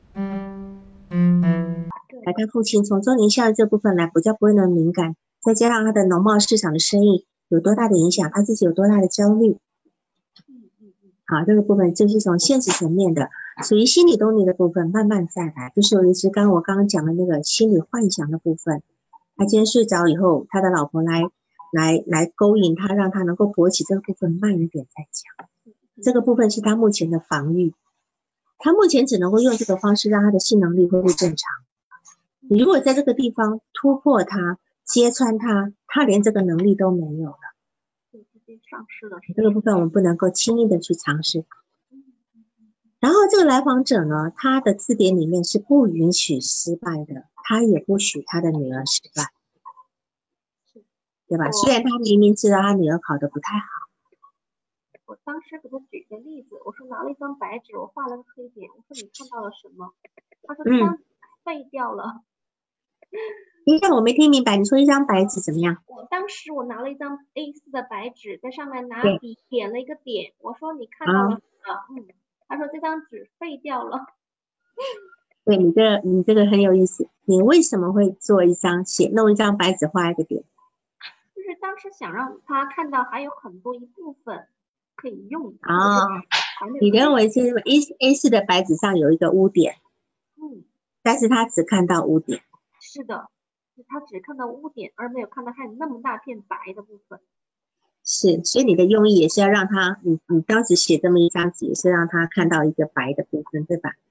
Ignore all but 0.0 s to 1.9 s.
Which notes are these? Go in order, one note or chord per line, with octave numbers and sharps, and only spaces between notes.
G3
F3
E3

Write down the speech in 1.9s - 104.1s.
来，他父亲从中年下的这部分来，比较不会那么敏感，再加上他的农贸市场的生意有多大的影响，他自己有多大的焦虑。好，这个部分就是从现实层面的，属于心理动力的部分，慢慢再来。就是尤其是刚我刚刚讲的那个心理幻想的部分，他今天睡着以后，他的老婆来来来勾引他，让他能够勃起，这个部分慢一点再讲。这个部分是他目前的防御，他目前只能够用这个方式让他的性能力恢复正常。你如果在这个地方突破它、揭穿它，他连这个能力都没有了。丧失了，这个部分我们不能够轻易的去尝试。然后这个来访者呢，他的字典里面是不允许失败的，他也不许他的女儿失败，对吧？虽然他明明知道他女儿考的不太好。我当时给他举个例子，我说拿了一张白纸，我画了个黑点，我说你看到了什么？他说他废掉了。等一下，我没听明白，你说一张白纸怎么样？我当时我拿了一张 A4 的白纸，在上面拿笔点了一个点。我说你看到了吗？嗯，他说这张纸废掉了。对你这，你这个很有意思。你为什么会做一张写弄一张白纸画一个点？就是当时想让他看到还有很多一部分可以用。啊，你认为是 A A 四的白纸上有一个污点？嗯，但是他只看到污点。是的。他只看到污点，而没有看到还有那么大片白的部分。是，所以你的用意也是要让他，你你当时写这么一张纸，也是让他看到一个白的部分，对吧？